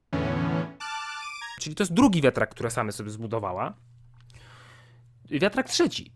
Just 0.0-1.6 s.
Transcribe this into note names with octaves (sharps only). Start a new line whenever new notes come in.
E2 A2 D3 E3 B3 C#4
A5 D6 F6 F#6
D6 D7 D#7
A#5 G#6